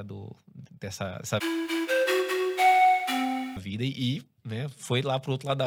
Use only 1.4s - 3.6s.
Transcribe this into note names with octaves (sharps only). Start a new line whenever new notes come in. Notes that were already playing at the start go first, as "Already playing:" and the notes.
E4
E4
C5
F#4
F#4
F#5
C4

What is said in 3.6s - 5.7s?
vida e, né, foi lá pro outro lado da